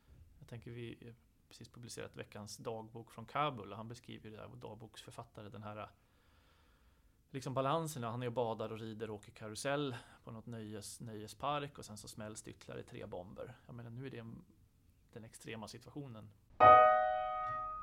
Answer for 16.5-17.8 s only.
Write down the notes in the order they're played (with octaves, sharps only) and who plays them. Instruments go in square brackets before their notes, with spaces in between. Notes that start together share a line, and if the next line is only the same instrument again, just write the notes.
[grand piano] D#5 F#5 D#6